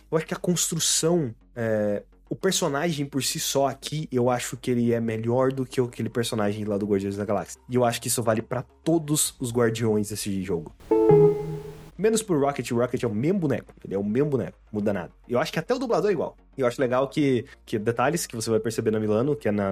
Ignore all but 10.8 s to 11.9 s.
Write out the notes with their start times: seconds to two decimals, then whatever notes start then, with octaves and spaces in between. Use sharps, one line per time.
10.91 E4 A4
11.09 D#3 G#4